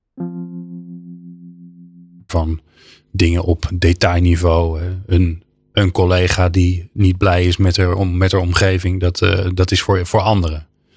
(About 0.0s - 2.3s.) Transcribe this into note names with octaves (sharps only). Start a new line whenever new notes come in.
F3 C4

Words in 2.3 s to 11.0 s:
van dingen op detailniveau. Uh, een, een collega die niet blij is met haar, om, met haar omgeving, dat, uh, dat is voor, voor anderen.